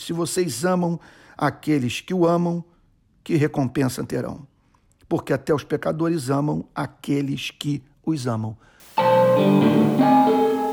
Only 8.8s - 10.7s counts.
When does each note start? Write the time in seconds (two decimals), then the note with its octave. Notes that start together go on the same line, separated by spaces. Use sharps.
8.98 B1 C5 A5
9.37 D3 G3
9.61 A2 D3 D#3 A3 F#4
9.99 C4 D#5 G#5
10.27 G#4 A4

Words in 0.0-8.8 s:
Se vocês amam aqueles que o amam, que recompensa terão? Porque até os pecadores amam aqueles que os amam.